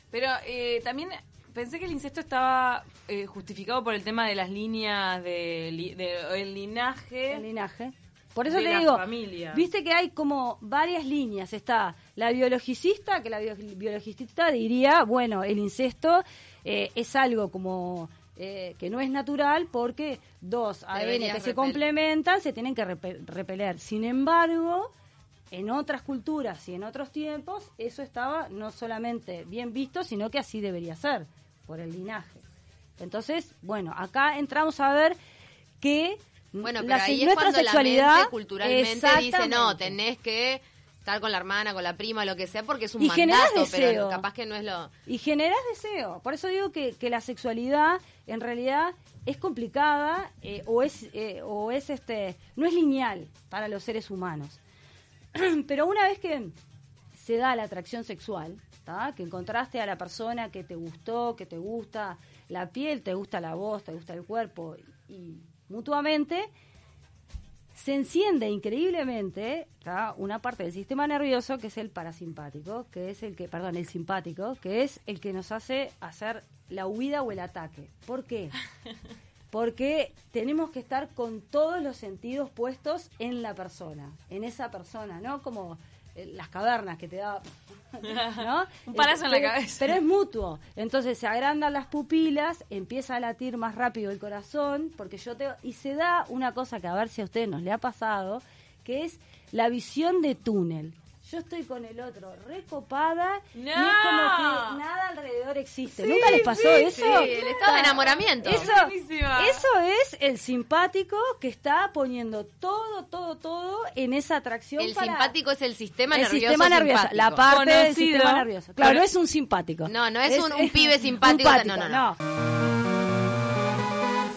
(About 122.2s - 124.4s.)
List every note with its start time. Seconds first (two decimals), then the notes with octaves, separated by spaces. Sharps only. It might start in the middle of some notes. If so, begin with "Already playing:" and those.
Already playing: D#3 D5
122.37 A#2
122.61 A#3
122.84 F#3 D5
123.08 A#2
123.32 B2
123.56 G#3
123.78 G#3 B4
123.91 D5
124.02 B3 B4